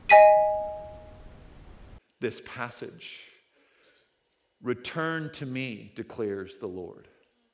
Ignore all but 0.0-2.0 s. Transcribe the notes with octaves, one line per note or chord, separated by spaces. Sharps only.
D#5 G#5 B6 D#7